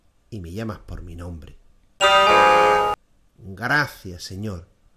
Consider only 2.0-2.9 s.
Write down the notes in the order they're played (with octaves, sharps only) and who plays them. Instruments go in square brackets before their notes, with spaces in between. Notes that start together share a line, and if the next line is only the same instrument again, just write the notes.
[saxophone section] G3 [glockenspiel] D#6 F6 F7
[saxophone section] G2 F3 G#3 [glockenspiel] G#5